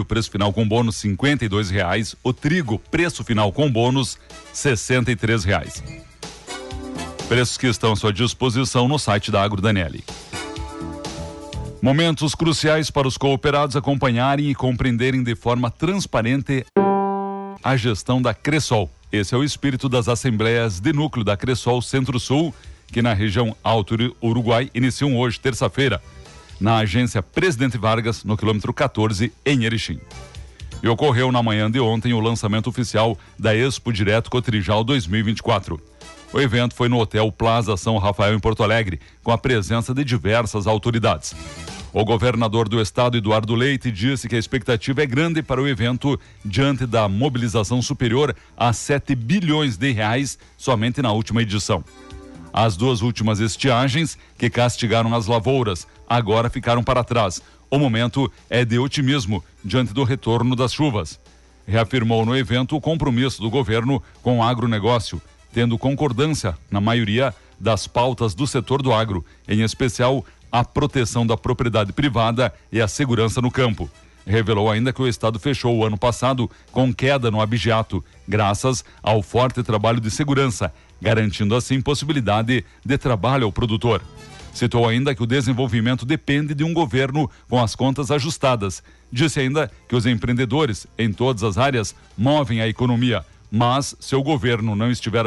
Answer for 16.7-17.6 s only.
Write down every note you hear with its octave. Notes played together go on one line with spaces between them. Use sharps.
G3